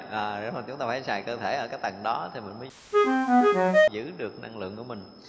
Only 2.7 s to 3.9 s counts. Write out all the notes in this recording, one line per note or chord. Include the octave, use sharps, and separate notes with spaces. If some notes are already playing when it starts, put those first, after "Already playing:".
G#4
C4
B3
G#4
F#3
D#5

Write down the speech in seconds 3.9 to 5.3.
giữ được năng lượng của mình.